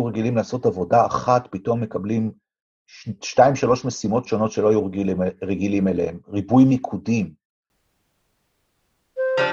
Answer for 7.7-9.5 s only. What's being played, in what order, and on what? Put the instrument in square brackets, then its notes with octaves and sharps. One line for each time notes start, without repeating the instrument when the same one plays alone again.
[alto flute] C5
[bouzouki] F3 G3 D4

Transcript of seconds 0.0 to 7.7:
רגילים לעשות עבודה אחת, פתאום מקבלים שתיים, שלוש משימות שונות שלא היו רגילים, רגילים אליהם, ריבוי מיקודים,